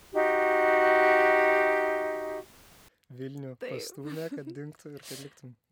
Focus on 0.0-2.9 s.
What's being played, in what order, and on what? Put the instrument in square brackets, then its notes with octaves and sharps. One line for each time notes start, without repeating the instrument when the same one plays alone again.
[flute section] D#4 F#4 G4